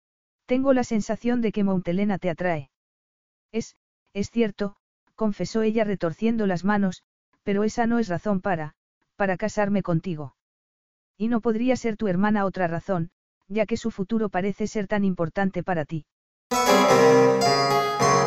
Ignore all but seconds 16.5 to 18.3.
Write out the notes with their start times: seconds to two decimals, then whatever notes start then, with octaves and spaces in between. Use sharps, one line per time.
16.51 B3 E5 C#6
16.66 G3 C4 E4 G#4 C#5 D5
16.89 C3 D#3 G3 D#4
17.41 C#3 F5
17.71 G#4
18.00 C#2 F#2 C#3 C6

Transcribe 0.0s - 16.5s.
Tengo la sensación de que Montelena te atrae. Es, es cierto, confesó ella retorciendo las manos, pero esa no es razón para, para casarme contigo. Y no podría ser tu hermana otra razón, ya que su futuro parece ser tan importante para ti.